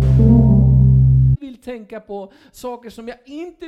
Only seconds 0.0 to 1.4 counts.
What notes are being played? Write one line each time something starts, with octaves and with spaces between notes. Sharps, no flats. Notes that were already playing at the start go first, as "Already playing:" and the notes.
Already playing: C2 C3
A3
A#3
A3
G3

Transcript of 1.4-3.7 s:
vill tänka på, saker som jag inte